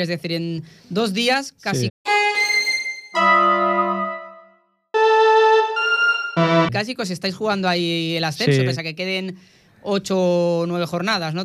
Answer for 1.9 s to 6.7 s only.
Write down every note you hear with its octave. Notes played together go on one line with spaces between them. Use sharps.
G#4
C7
G3 F4 E5 B5 D#6
A4
F6
E3